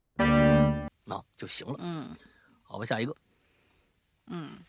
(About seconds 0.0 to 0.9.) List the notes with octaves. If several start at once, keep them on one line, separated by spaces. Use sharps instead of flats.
D2 G3 A#3